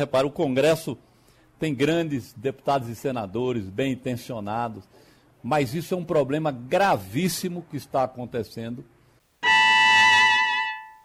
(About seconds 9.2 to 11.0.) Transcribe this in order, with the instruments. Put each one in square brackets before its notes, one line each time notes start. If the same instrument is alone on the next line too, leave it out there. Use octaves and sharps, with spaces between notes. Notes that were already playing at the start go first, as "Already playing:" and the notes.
[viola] A5 B5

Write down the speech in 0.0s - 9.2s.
Repara, o Congresso tem grandes deputados e senadores bem intencionados, mas isso é um problema gravíssimo que está acontecendo.